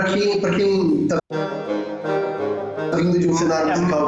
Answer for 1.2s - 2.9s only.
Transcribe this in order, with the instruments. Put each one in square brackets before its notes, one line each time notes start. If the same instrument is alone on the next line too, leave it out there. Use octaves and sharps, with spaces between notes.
[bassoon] B2 [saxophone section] D#3
[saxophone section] G3
[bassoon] C#3
[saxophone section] G#2 [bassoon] E3
[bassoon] A#2 [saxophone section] D#3
[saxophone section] G3
[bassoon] B2
[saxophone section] G#2 [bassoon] C#3
[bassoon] G3
[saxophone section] D#3 [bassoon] G#3